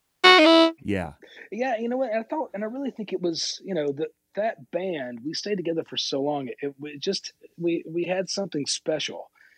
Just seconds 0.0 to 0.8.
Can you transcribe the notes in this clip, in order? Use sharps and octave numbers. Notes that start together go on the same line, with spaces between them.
F#4
D#4
E4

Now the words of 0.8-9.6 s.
yeah, yeah. You know what? I thought, and I really think it was you know that that band. We stayed together for so long. It, it just we we had something special,